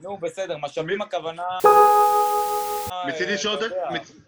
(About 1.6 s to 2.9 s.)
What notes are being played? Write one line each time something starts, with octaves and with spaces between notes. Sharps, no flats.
G#4 B4 G#5 D#6